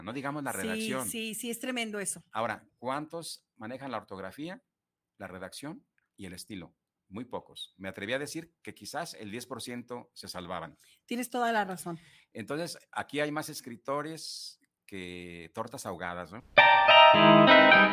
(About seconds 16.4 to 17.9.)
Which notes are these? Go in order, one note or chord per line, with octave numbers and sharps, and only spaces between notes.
D5 G5 A5 A#5
D#5 E5 G5 A#5
D#3 G#3 E4
C4 D#4 B4 E5
G3 D#4 G#4 G5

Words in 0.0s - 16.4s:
No digamos la redacción. Sí, sí, sí, es tremendo eso. Ahora, ¿cuántos manejan la ortografía, la redacción y el estilo? Muy pocos. Me atreví a decir que quizás el 10% se salvaban. Tienes toda la razón. Entonces, aquí hay más escritores que tortas ahogadas, ¿no?